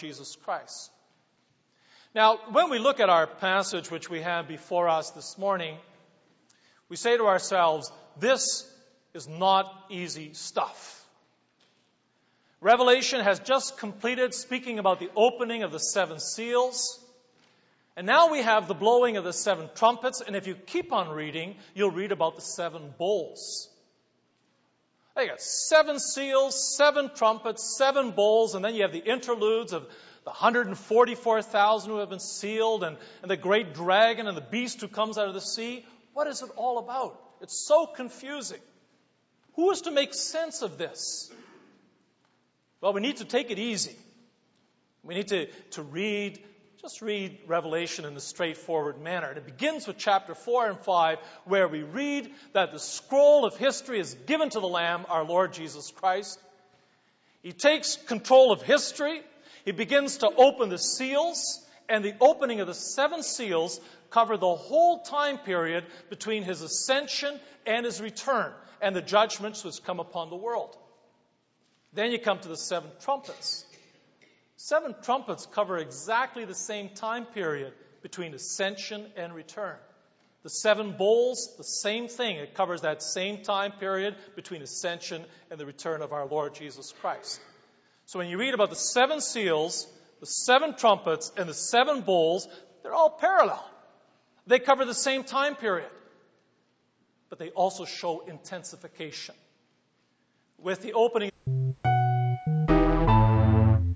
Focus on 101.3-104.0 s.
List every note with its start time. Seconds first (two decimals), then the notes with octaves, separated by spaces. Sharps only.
101.47 C3
101.85 B2 F#5
102.47 D#3
102.68 E1 E3 D#4 G4
103.07 A2 A5 B5
103.36 F2